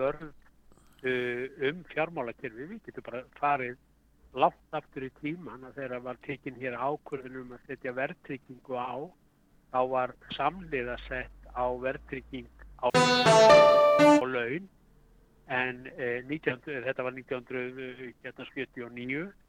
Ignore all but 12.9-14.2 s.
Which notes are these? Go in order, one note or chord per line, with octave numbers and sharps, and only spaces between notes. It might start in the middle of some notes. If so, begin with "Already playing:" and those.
B3
A3
D5
D4